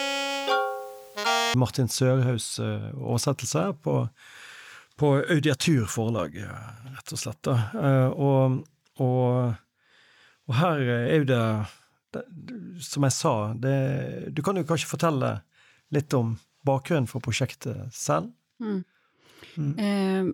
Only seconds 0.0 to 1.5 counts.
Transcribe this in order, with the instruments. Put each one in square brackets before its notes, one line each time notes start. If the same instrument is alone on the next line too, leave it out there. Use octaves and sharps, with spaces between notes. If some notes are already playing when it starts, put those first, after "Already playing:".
Already playing: [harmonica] C#4 [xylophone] C5
[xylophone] G#4 C5 G5 C#6 F6
[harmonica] G#3
[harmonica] A#3 [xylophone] E5 G5 A#5 F6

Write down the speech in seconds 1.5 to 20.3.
Martin Sørhaus oversettelse, på, på Audiatur forlag, rett og slett. Og, og og her er jo det, Som jeg sa, det, du kan jo kanskje fortelle litt om bakgrunnen for prosjektet selv? Mm. Mm. Eh,